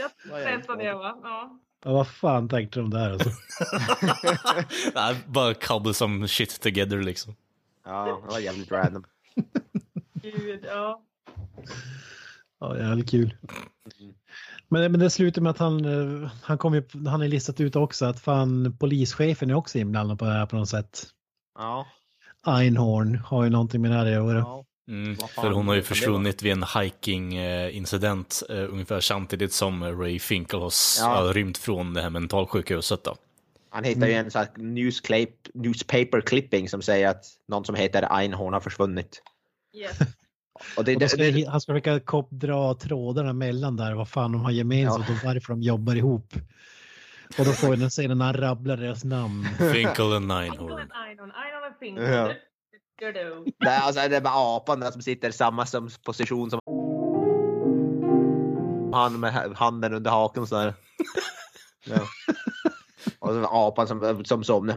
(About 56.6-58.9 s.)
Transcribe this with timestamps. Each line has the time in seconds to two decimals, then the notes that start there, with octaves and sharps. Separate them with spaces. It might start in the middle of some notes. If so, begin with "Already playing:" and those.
56.67 D#3 D#4
56.70 C3
56.79 D#4
56.90 D#4
56.97 F4
57.02 D#4
57.14 A#2 F3 G4
57.22 G#4
57.30 G4
57.61 C3 D#3
58.02 F4
58.08 C3 D#3 G4
58.55 A#2 F3